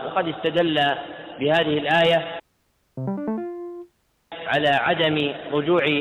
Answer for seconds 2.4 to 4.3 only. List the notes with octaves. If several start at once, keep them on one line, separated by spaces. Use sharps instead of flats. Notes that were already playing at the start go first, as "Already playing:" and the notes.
C3
G3
D4
A3
F4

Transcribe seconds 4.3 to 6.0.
على عدم رجوع